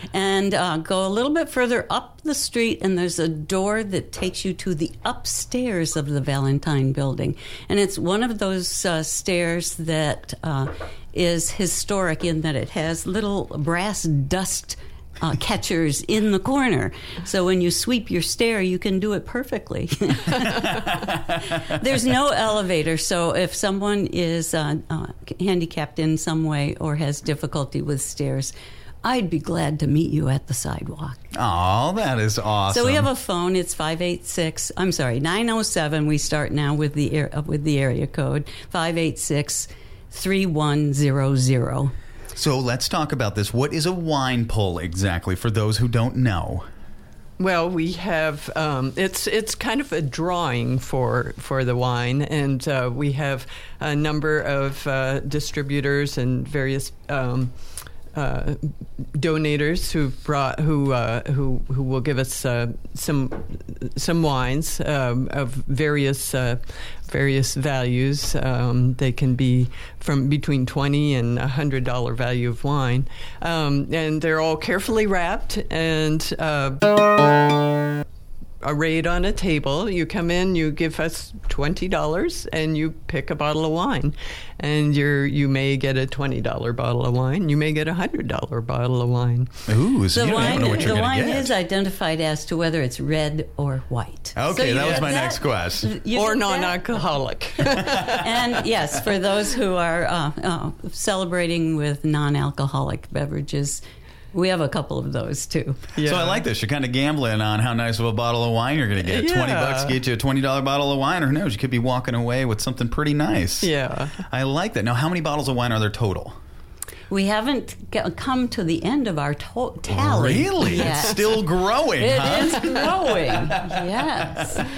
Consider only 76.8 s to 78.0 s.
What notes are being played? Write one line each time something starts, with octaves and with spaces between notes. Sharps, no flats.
G#3
D#5
D3
D6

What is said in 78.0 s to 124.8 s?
uh, arrayed on a table. You come in, you give us twenty dollars, and you pick a bottle of wine. And you're you may get a twenty dollar bottle of wine. You may get a hundred dollar bottle of wine. Ooh, so the you wine, don't know what you're the wine get. is identified as to whether it's red or white. Okay, So that was get my next question. You or non-alcoholic. and yes, for those who are uh, uh, celebrating with non-alcoholic beverages, we have a couple of those too. Yeah. So I like this. You're kind of gambling on how nice of a bottle of wine you're going to get. Yeah. Twenty bucks get you a twenty dollar bottle of wine, or who knows? You could be walking away with something pretty nice. Yeah. I like that. Now, how many bottles of wine are there total? We haven't g- come to the end of our to- tally. Really? yet. It's still growing, It huh? is growing. yes.